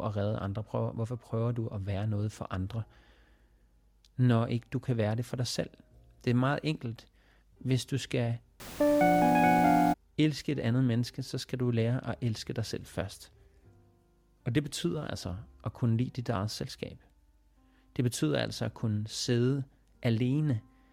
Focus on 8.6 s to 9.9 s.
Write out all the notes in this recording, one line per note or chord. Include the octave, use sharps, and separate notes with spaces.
D4 D5
F3 F#5
B3 G#5
G#5
F3 F#5
D4 F5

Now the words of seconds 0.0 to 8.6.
at redde andre? Hvorfor prøver du at være noget for andre, når ikke du kan være det for dig selv? Det er meget enkelt. Hvis du skal